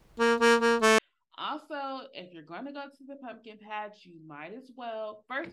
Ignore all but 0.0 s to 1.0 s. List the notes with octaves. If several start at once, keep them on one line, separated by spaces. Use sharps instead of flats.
A#3
A#3
A#3
A3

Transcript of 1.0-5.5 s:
Also, if you're going to go to the pumpkin patch, you might as well, first